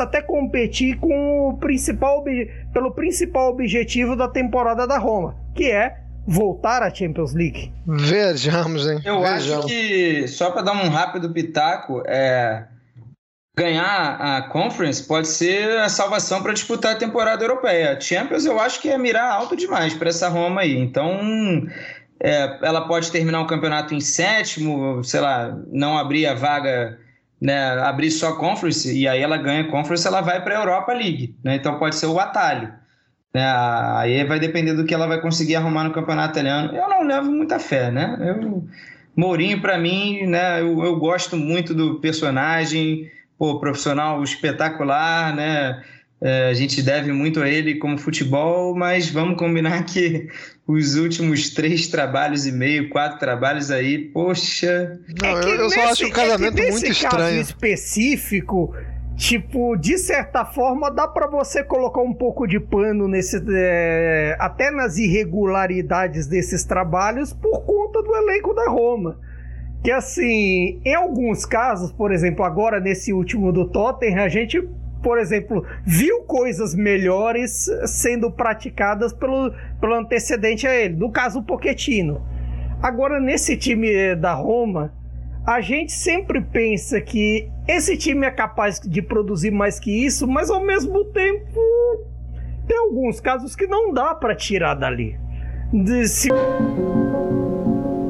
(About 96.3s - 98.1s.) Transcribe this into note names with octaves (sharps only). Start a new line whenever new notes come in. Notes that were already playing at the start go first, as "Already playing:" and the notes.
Already playing: C#3 C5
C#4
C#3
F#3
C#3
C#4
C#3
F#3
C#3
C#4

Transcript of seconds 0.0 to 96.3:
até competir com o principal pelo principal objetivo da temporada da Roma, que é voltar à Champions League. Vejamos, hein? Eu Vejamos. acho que só para dar um rápido pitaco, é ganhar a Conference pode ser a salvação para disputar a temporada europeia. Champions eu acho que é mirar alto demais para essa Roma aí. Então, é, ela pode terminar o campeonato em sétimo, sei lá, não abrir a vaga, né, abrir só Conference, e aí ela ganha Conference, ela vai para a Europa League. Né, então pode ser o atalho. Né, aí vai depender do que ela vai conseguir arrumar no campeonato italiano. Eu não levo muita fé, né? Eu, Mourinho, para mim, né, eu, eu gosto muito do personagem, pô, profissional espetacular, né? É, a gente deve muito a ele como futebol, mas vamos combinar que os últimos três trabalhos e meio, quatro trabalhos aí, poxa. Não, é eu, eu só acho o casamento é muito estranho. específico, tipo, de certa forma, dá para você colocar um pouco de pano nesse. É, até nas irregularidades desses trabalhos por conta do elenco da Roma. Que assim, em alguns casos, por exemplo, agora nesse último do Tottenham, a gente por exemplo, viu coisas melhores sendo praticadas pelo, pelo antecedente a ele, no caso o Pochettino. Agora, nesse time da Roma, a gente sempre pensa que esse time é capaz de produzir mais que isso, mas ao mesmo tempo tem alguns casos que não dá para tirar dali. Se